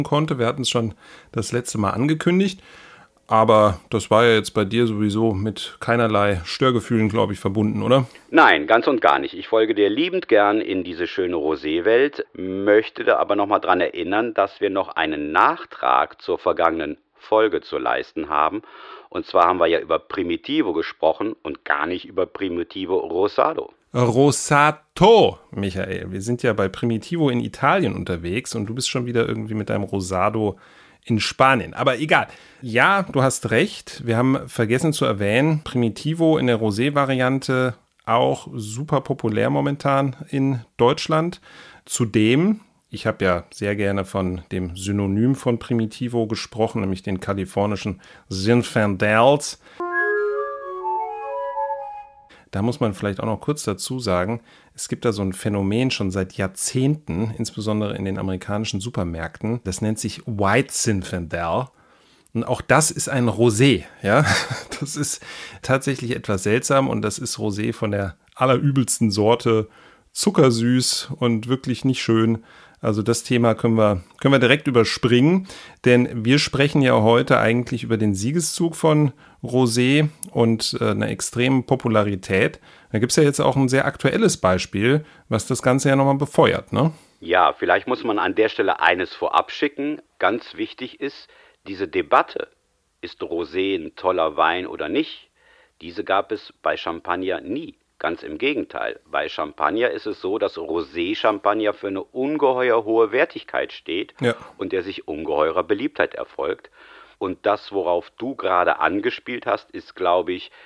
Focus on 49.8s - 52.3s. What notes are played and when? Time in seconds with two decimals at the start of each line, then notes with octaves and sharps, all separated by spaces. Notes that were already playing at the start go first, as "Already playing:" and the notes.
Already playing: F4
49.90 G#6
49.97 G#4
50.13 F6
50.29 C#5
50.36 D6
50.59 F#4 C#6
50.82 A5
50.91 A4
50.96 F#5
51.06 G#5
51.22 C#5 C#6
51.29 B5
51.52 C#5 A5
51.67 A5
51.76 G#5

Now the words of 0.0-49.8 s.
konnte. Wir hatten es schon das letzte Mal angekündigt. Aber das war ja jetzt bei dir sowieso mit keinerlei Störgefühlen, glaube ich, verbunden, oder? Nein, ganz und gar nicht. Ich folge dir liebend gern in diese schöne Rosé-Welt, möchte da aber nochmal dran erinnern, dass wir noch einen Nachtrag zur vergangenen Folge zu leisten haben. Und zwar haben wir ja über Primitivo gesprochen und gar nicht über Primitivo Rosado. Rosato, Michael. Wir sind ja bei Primitivo in Italien unterwegs und du bist schon wieder irgendwie mit deinem Rosado in Spanien. Aber egal. Ja, du hast recht. Wir haben vergessen zu erwähnen, Primitivo in der Rosé-Variante auch super populär momentan in Deutschland. Zudem, ich habe ja sehr gerne von dem Synonym von Primitivo gesprochen, nämlich den kalifornischen Zinfandels.